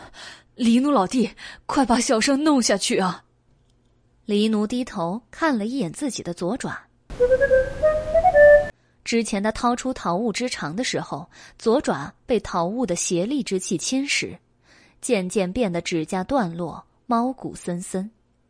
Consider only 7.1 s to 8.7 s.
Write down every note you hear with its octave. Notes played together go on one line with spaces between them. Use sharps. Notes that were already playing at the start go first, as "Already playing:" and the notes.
B4
C5
C#5
C5
D#5
E5
F#5
D5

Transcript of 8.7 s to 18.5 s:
之前他掏出桃物之长的时候，左爪被桃物的邪力之气侵蚀，渐渐变得指甲断落、毛骨森森。